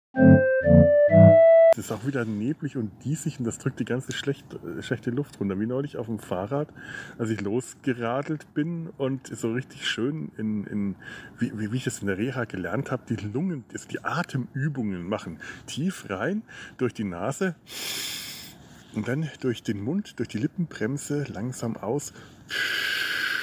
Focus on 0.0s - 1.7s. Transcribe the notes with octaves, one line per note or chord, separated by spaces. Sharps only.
G2 D3 F#3 A3 C4 C5
F2 D3 F3 A#3 D5
G#2 E3 G3 E5